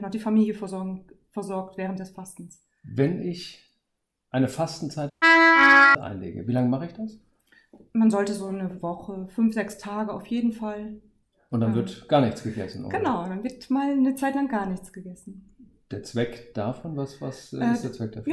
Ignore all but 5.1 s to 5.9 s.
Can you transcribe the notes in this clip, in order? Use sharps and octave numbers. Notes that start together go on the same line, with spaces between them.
E4
C#4